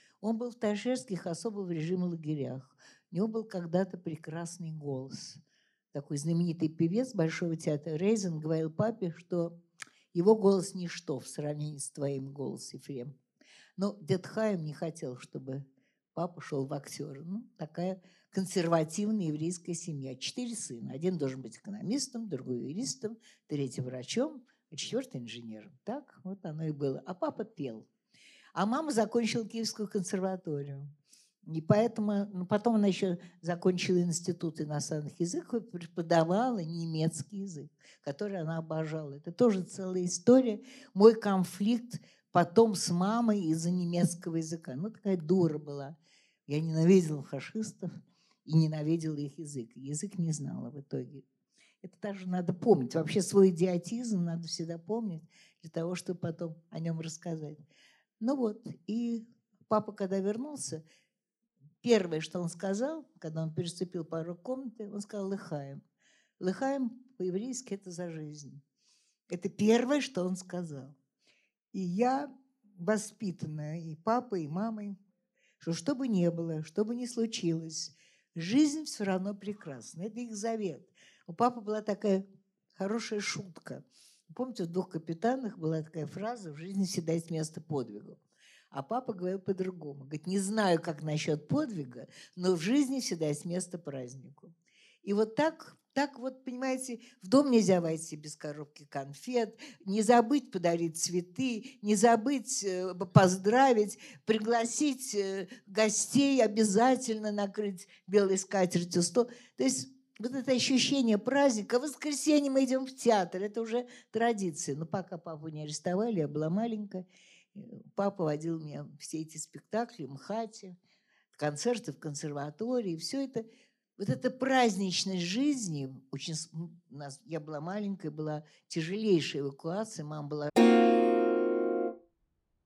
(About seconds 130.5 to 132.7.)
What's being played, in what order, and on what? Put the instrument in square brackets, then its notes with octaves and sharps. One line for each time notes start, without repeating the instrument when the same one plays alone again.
[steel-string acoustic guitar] A#3 C4 D#4 F4 F#4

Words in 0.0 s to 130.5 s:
Он был в тайшерских особо в режиме лагерях. У него был когда-то прекрасный голос– такой знаменитый певец Большого театра Рейзен говорил папе, что его голос ничто в сравнении с твоим голосом, Ефрем. Но дед Хаим не хотел, чтобы папа шел в актеры. Ну, такая консервативная еврейская семья. Четыре сына. Один должен быть экономистом, другой юристом, третий врачом, а четвертый инженером. Так вот оно и было. А папа пел. А мама закончила Киевскую консерваторию. И поэтому, ну, потом она еще закончила институт иностранных языков, преподавала немецкий язык, который она обожала. Это тоже целая история. Мой конфликт потом с мамой из-за немецкого языка. Ну, такая дура была. Я ненавидела фашистов и ненавидела их язык. Язык не знала в итоге. Это тоже надо помнить. Вообще свой идиотизм надо всегда помнить для того, чтобы потом о нем рассказать. Ну вот, и папа, когда вернулся, Первое, что он сказал, когда он переступил порог комнаты, он сказал «Лыхаем». «Лыхаем» по-еврейски– это «за жизнь». Это первое, что он сказал. И я воспитанная и папой, и мамой, что что бы ни было, что бы ни случилось, жизнь все равно прекрасна. Это их завет. У папы была такая хорошая шутка. Помните, в «Двух капитанах» была такая фраза «В жизни всегда есть место подвигу». А папа говорил по-другому. Говорит, не знаю, как насчет подвига, но в жизни всегда есть место празднику. И вот так так вот, понимаете, в дом нельзя войти без коробки конфет, не забыть подарить цветы, не забыть э, поздравить, пригласить э, гостей, обязательно накрыть белой скатертью стол. То есть вот это ощущение праздника. В воскресенье мы идем в театр, это уже традиция. Но пока папу не арестовали, я была маленькая, папа водил меня все эти спектакли МХАТе, концерты в консерватории, все это– вот эта праздничность жизни, очень, у нас, я была маленькая, была тяжелейшая эвакуация, мама была